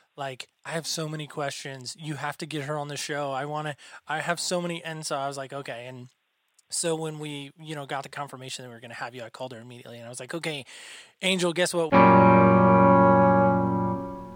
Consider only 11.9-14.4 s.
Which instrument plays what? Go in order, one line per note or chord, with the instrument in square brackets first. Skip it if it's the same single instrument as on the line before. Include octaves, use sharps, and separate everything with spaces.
[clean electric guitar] F#2 A#2 G3 [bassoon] C#4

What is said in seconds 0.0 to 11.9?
Like I have so many questions. You have to get her on the show. I want to. I have so many." And so I was like, "Okay." And so when we, you know, got the confirmation that we were going to have you, I called her immediately, and I was like, "Okay, Angel, guess what?